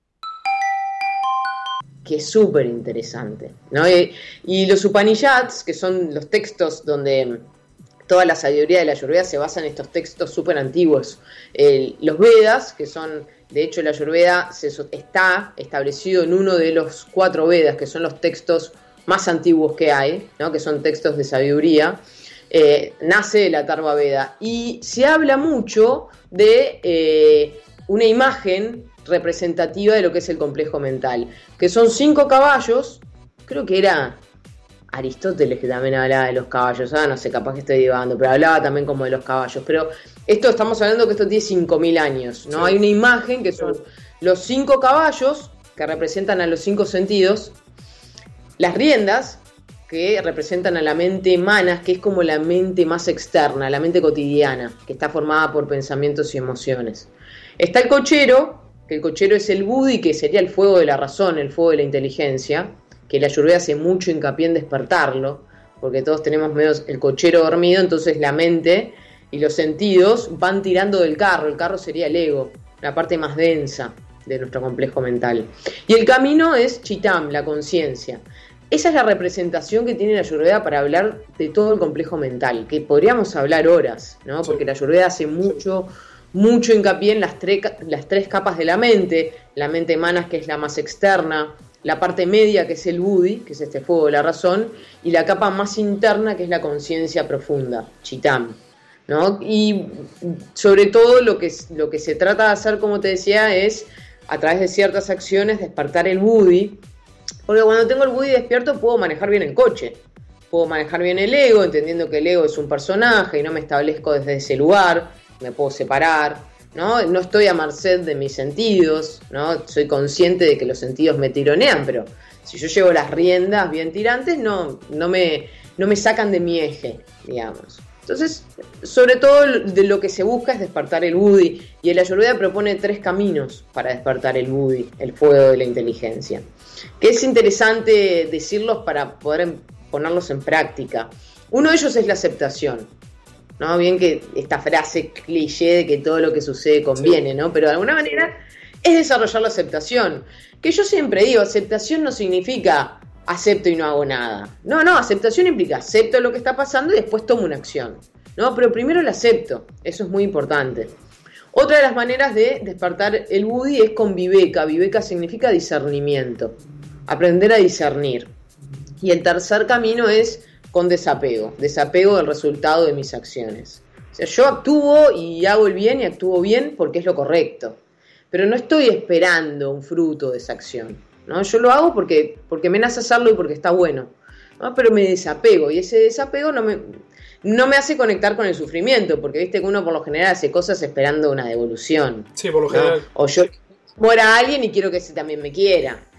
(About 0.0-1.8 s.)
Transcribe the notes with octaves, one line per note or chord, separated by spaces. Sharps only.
E6
G5
B6
G5
C6
F#6
C6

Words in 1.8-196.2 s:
que es súper interesante. ¿no? Y, los Upanishads, que son los textos donde toda la sabiduría de la Ayurveda se basa en estos textos súper antiguos. los Vedas, que son, de hecho, la Ayurveda se, está establecido en uno de los cuatro Vedas, que son los textos más antiguos que hay, ¿no? que son textos de sabiduría. Eh, nace la Tarva Veda y se habla mucho de eh, una imagen representativa de lo que es el complejo mental, que son cinco caballos, creo que era Aristóteles que también hablaba de los caballos, ah, no sé, capaz que estoy divagando, pero hablaba también como de los caballos, pero esto estamos hablando que esto tiene 5.000 años, ¿no? Hay una imagen que son los cinco caballos, que representan a los cinco sentidos, las riendas, que representan a la mente manas, que es como la mente más externa, la mente cotidiana, que está formada por pensamientos y emociones. Está el cochero, que el cochero es el Budi, que sería el fuego de la razón, el fuego de la inteligencia, que la Ayurveda hace mucho hincapié en despertarlo, porque todos tenemos medio el cochero dormido, entonces la mente y los sentidos van tirando del carro, el carro sería el ego, la parte más densa de nuestro complejo mental. Y el camino es Chitam, la conciencia. esa es la representación que tiene la Ayurveda para hablar de todo el complejo mental, que podríamos hablar horas, ¿no? Porque la Ayurveda hace mucho, mucho hincapié en las, las tres capas de la mente, la mente manas que es la más externa, la parte media que es el buddhi, que es este fuego de la razón, y la capa más interna que es la conciencia profunda, chitam. ¿no? Y sobre todo lo que, lo que se trata de hacer, como te decía, es a través de ciertas acciones despertar el buddhi, porque cuando tengo el buddhi despierto puedo manejar bien el coche, puedo manejar bien el ego, entendiendo que el ego es un personaje y no me establezco desde ese lugar, me puedo separar, ¿no? No estoy a merced de mis sentidos, ¿no? Soy consciente de que los sentidos me tironean, pero si yo llevo las riendas bien tirantes, no, no, me, no me sacan de mi eje, digamos. Entonces, sobre todo de lo que se busca es despertar el Budi, y el Ayurveda propone tres caminos para despertar el Budi, el fuego de la inteligencia, que es interesante decirlos para poder ponerlos en práctica. Uno de ellos es la aceptación, ¿no? Bien que esta frase cliché de que todo lo que sucede conviene, ¿no? Pero de alguna manera es desarrollar la aceptación. Que yo siempre digo, aceptación no significa acepto y no hago nada. No, no, aceptación implica acepto lo que está pasando y después tomo una acción. ¿no? Pero primero lo acepto, eso es muy importante. Otra de las maneras de despertar el Budi es con viveka. Viveka significa discernimiento, aprender a discernir. Y el tercer camino es con desapego, desapego del resultado de mis acciones. O sea, yo actúo y hago el bien y actúo bien porque es lo correcto, pero no estoy esperando un fruto de esa acción. ¿no? Yo lo hago porque, porque me nace hacerlo y porque está bueno, pero me desapego y ese desapego no me, no me hace conectar con el sufrimiento, porque viste que uno por lo general hace cosas esperando una devolución. Sí, por lo general. O yo muera a alguien y quiero que ese también me quiera.